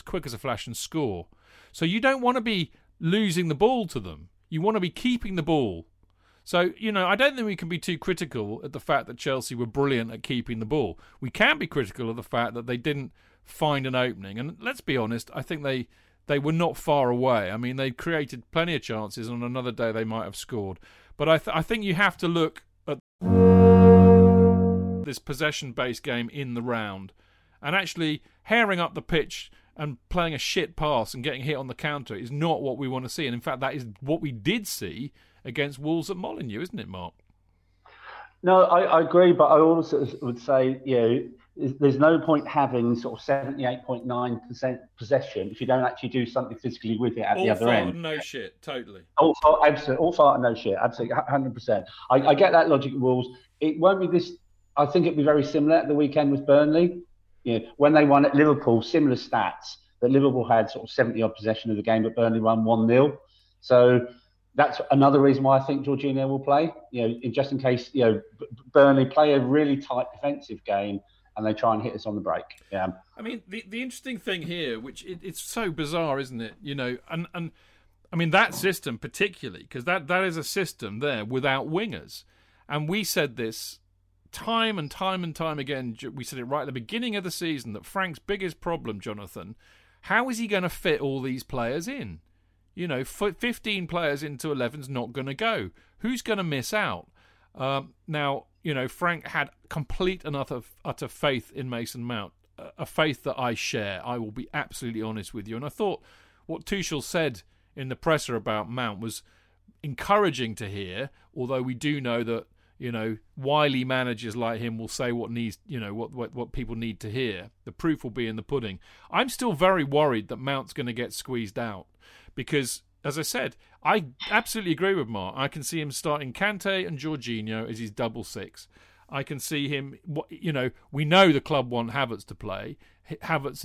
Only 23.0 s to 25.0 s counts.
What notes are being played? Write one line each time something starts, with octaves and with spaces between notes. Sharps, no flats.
F#2 A#3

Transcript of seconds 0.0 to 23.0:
quick as a flash and score. So you don't want to be losing the ball to them. You want to be keeping the ball. So, you know, I don't think we can be too critical at the fact that Chelsea were brilliant at keeping the ball. We can be critical of the fact that they didn't find an opening. And let's be honest, I think they they were not far away. I mean, they created plenty of chances. On another day, they might have scored. But I, th- I think you have to look at